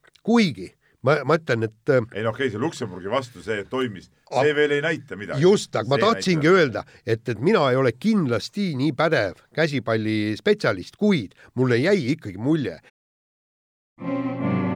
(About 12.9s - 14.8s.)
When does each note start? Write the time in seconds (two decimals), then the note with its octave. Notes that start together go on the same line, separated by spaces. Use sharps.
14.01 B2 F3 C4 C#4
14.41 G#2 C3 F#3 A#3 D4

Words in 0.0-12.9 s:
kuigi ma, ma ütlen, et äh, ei noh, okei see Luksemburgi vastu, see toimis, see veel ei näita midagi. just, aga ma tahtsingi näita. öelda, et, et mina ei ole kindlasti nii pädev käsipallispetsialist, kuid mulle jäi ikkagi mulje,